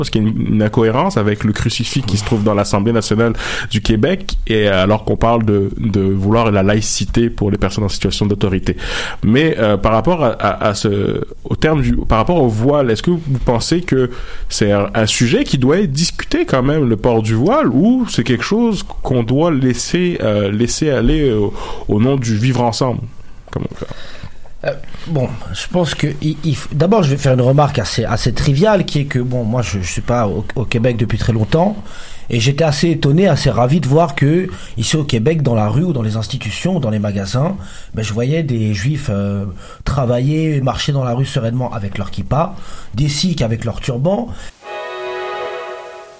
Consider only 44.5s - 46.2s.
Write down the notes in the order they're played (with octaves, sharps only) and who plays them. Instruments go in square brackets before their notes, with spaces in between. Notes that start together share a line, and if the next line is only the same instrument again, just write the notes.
[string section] F#4 G#4 B4 C#5 D#5 E5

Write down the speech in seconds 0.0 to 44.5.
parce qu'il y a une, une incohérence avec le crucifix qui se trouve dans l'Assemblée nationale du Québec et euh, alors qu'on parle de, de vouloir la laïcité pour les personnes en situation d'autorité. Mais euh, par rapport à, ce au terme du par rapport au voile, est-ce que vous pensez que c'est un, sujet qui doit être discuté quand même le port du voile ou c'est quelque chose qu'on doit laisser euh, laisser aller au, nom du vivre ensemble? Bon, je pense que d'abord je vais faire une remarque assez assez triviale qui est que bon moi je, je suis pas au Québec depuis très longtemps et j'étais assez étonné, assez ravi de voir que ici au Québec dans la rue ou dans les institutions ou dans les magasins, ben, je voyais des juifs euh, travailler, marcher dans la rue sereinement avec leur kippa, des sikhs avec leur turban